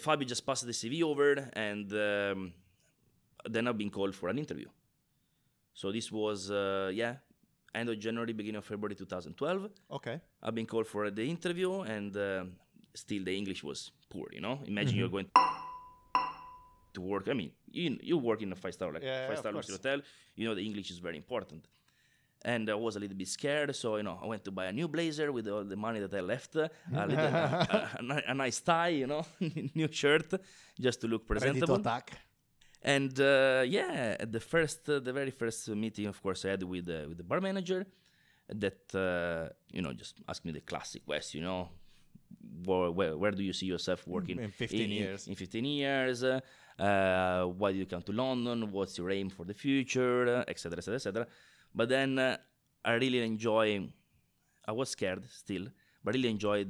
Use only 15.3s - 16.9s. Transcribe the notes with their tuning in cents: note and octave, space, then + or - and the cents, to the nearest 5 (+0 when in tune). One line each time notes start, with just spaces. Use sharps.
B5 +20
B5 +20